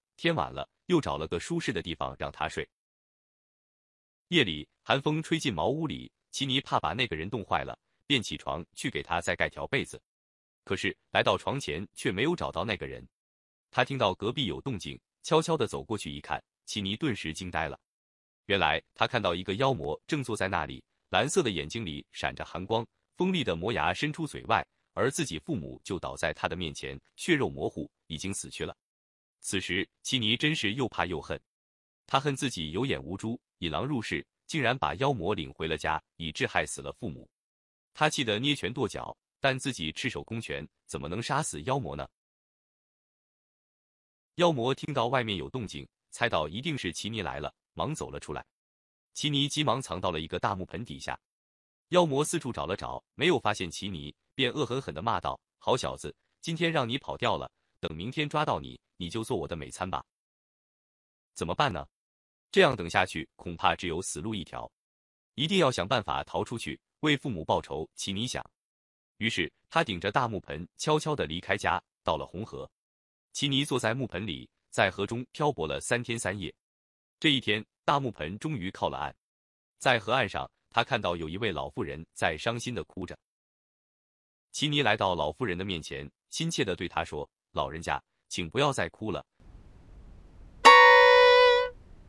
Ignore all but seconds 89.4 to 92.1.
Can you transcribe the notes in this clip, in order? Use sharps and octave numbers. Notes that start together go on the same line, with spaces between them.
B4 C#5 A#5